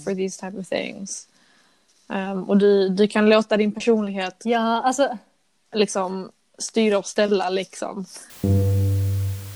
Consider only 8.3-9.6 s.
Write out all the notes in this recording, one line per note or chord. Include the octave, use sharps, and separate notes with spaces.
G2